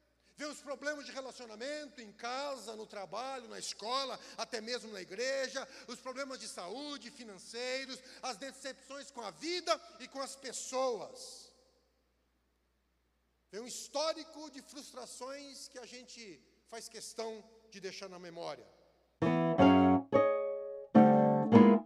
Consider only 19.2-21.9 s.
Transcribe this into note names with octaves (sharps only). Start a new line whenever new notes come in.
E3 B3
F#2 F#3 C#4 G#4 E5 F5
G#4 C#5 D#5
D3 G3 A3 C4
G#3 A#3 B3 D4 E4 F4